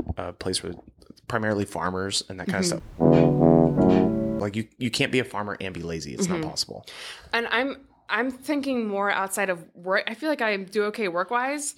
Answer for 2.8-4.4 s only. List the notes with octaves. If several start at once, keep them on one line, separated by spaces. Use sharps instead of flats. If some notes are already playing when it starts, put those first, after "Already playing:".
E2 D3 F#3 B3
E2
F#2 A2 G3 C#4 E4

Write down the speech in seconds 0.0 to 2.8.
a place where primarily farmers and that kind of stuff.